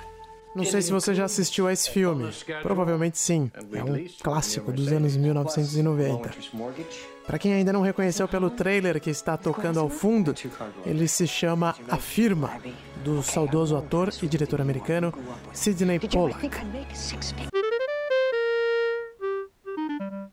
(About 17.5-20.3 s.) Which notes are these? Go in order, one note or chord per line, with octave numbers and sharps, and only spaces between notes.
G4
A4
A#4
C5
D5
C5
A#4
G4
G4
D#4
D4
G3
G3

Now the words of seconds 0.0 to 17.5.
Não sei se você já assistiu a esse filme. Provavelmente sim. É um clássico dos anos 1990. Para quem ainda não reconheceu pelo trailer que está tocando ao fundo, ele se chama A Firma, do saudoso ator e diretor americano Sidney Pollack.